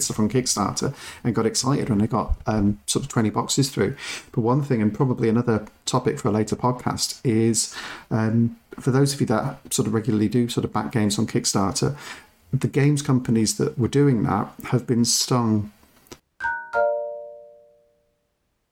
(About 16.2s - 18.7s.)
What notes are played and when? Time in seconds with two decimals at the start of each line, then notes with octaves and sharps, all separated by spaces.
16.40 A#5 F#6 G6
16.73 A#4 D5 F5 A#5 F6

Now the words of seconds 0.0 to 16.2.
stuff on Kickstarter and got excited when they got um, sort of 20 boxes through. But one thing, and probably another topic for a later podcast, is um, for those of you that sort of regularly do sort of back games on Kickstarter, the games companies that were doing that have been stung